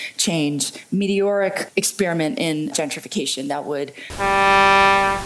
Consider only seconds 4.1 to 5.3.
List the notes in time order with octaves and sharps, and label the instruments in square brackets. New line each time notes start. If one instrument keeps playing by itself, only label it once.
[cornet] G3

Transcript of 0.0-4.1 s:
change, meteoric experiment in gentrification that would